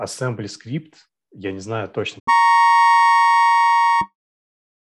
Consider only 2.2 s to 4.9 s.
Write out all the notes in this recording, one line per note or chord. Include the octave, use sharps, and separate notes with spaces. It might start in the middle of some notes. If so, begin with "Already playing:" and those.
A#5 C#6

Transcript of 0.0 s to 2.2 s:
assembly script, я не знаю точно,